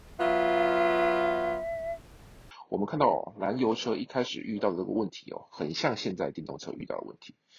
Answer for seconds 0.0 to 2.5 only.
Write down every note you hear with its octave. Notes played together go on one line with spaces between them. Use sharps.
F#3 B3 F4 E5